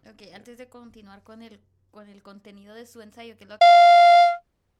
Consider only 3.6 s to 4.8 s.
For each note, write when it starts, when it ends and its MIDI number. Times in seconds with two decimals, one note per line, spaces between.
3.62 4.32 77